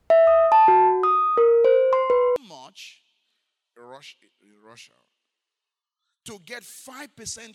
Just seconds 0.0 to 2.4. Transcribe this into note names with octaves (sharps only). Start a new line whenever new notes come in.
E5
D#6
A5
F#4
D#6
A#4
C5
C6
B4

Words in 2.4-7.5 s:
much Russia to get 5%